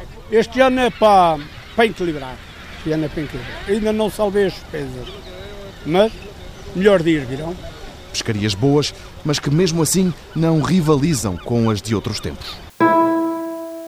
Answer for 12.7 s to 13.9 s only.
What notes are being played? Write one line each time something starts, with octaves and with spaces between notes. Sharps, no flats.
E4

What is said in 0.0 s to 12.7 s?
este ano é para, para equilibrar. Para equilibrar. Ainda não salvei as despesas, mas melhor dias virão. Pescarias boas, mas que mesmo assim não rivalizam com as de outros tempos.